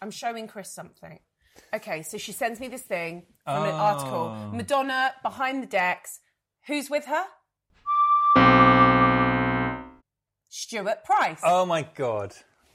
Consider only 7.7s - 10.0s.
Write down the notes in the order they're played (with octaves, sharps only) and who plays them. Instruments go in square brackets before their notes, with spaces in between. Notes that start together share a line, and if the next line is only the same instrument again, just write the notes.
[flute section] D6
[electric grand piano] B1 C4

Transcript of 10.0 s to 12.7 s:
Stuart Price. Oh my god.